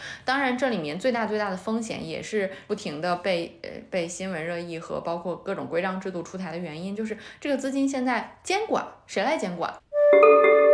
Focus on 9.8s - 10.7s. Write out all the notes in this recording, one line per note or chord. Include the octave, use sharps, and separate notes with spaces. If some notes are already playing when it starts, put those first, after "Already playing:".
D5
G4
A4
G4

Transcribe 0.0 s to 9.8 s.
当然，这里面最大最大的风险也是不停的被呃被新闻热议和包括各种规章制度出台的原因，就是这个资金现在监管谁来监管？